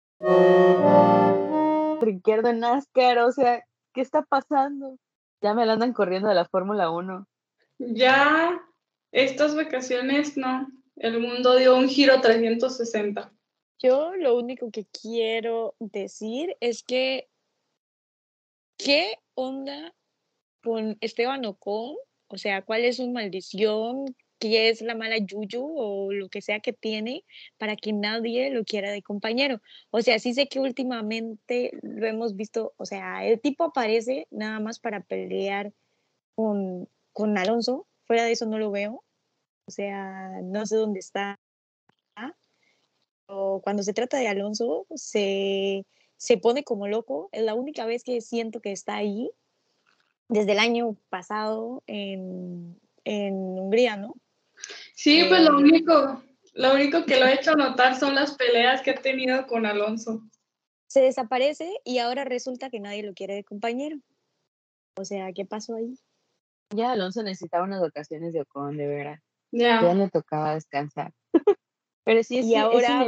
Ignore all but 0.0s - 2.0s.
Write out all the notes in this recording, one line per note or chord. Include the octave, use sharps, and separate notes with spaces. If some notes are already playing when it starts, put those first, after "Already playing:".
F3 F#3 F#4 D#5
A#2 F3 G3 D4
D#4